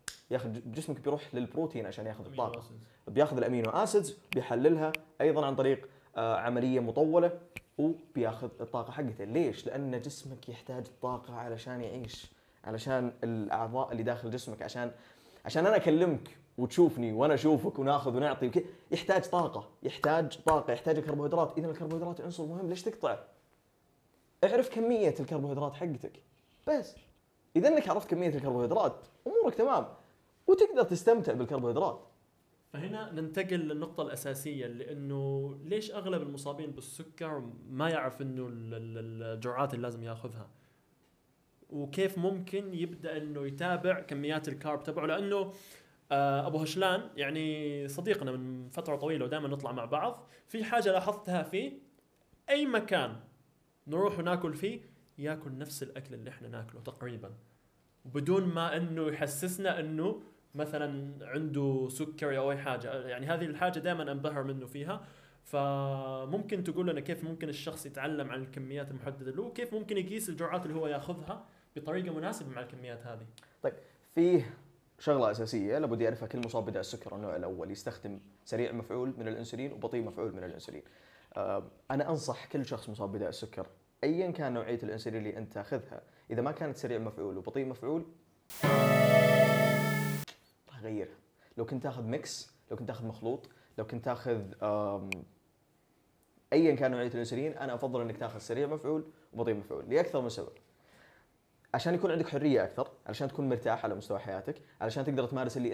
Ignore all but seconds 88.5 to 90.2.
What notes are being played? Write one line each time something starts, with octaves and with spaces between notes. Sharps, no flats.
B2 D3 F#3 G#3 A4 D5 E5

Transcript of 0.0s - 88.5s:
ياخذ جسمك بيروح للبروتين عشان ياخذ الطاقة. بياخذ الأمينو أسيدز بيحللها أيضا عن طريق آه، عملية مطولة وبياخذ الطاقة حقته. ليش؟ لأن جسمك يحتاج الطاقة علشان يعيش علشان الأعضاء اللي داخل جسمك عشان عشان أنا أكلمك وتشوفني وأنا أشوفك وناخذ ونعطي وكي يحتاج طاقة يحتاج طاقة يحتاج الكربوهيدرات. إذا الكربوهيدرات عنصر مهم ليش تقطع اعرف كمية الكربوهيدرات حقتك. بس. إذا إنك عرفت كمية الكربوهيدرات أمورك تمام. وتقدر تستمتع بالكربوهيدرات. فهنا ننتقل للنقطة الأساسية لأنه ليش أغلب المصابين بالسكر ما يعرف إنه ال- ال- الجرعات اللي لازم ياخذها؟ وكيف ممكن يبدأ إنه يتابع كميات الكارب تبعه؟ لأنه آه، أبو هشلان يعني صديقنا من فترة طويلة ودائما نطلع مع بعض في حاجة لاحظتها فيه أي مكان. نروح وناكل فيه ياكل نفس الأكل اللي إحنا ناكله تقريبا. وبدون ما إنه يحسسنا إنه مثلا عنده سكري أو أي حاجة. يعني هذه الحاجة دائما أنبهر منه فيها. فممكن تقول لنا كيف ممكن الشخص يتعلم عن الكميات المحددة له؟ وكيف ممكن يقيس الجرعات اللي هو ياخذها بطريقة مناسبة مع الكميات هذه؟ طيب فيه شغلة أساسية لابد يعرفها كل مصاب بداء السكر النوع الأول يستخدم سريع مفعول من الإنسولين وبطيء مفعول من الإنسولين. آه، أنا أنصح كل شخص مصاب بداء السكر ايا كان نوعية الانسولين اللي أنت تاخذها، إذا ما كانت سريع مفعول وبطيء مفعول